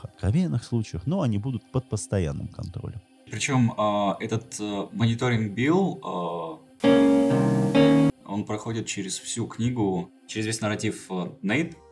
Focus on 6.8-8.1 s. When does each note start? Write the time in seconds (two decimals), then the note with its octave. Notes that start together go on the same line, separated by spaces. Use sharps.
6.84 C#2 C#3 A#3 C#4
7.30 C2 C3 D#3
7.75 D#2 D#3 A#3 C#4